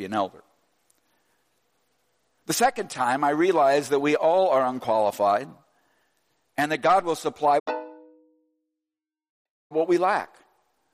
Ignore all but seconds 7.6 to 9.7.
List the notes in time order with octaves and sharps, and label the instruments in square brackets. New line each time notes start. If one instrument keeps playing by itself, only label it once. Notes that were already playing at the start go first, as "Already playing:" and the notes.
[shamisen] D#4 B4 A5